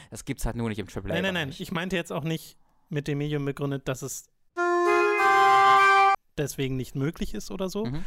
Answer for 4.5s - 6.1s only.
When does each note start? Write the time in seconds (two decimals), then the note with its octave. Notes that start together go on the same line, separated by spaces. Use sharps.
4.57 F4
4.85 G#4
5.19 G4 C6
5.77 G5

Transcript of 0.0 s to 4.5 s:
Das gibt es halt nur nicht im AAA. Nein, nein, nein. Ich meinte jetzt auch nicht mit dem Medium begründet, dass es